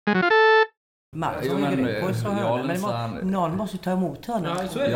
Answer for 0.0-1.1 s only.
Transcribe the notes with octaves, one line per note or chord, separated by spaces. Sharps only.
G#3
F#3
F4
A4